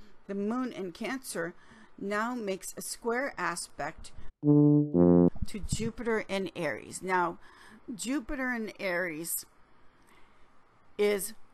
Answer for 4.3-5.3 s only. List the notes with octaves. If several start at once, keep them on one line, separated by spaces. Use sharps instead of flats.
D3
F2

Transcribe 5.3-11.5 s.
to Jupiter in Aries. Now, Jupiter in Aries is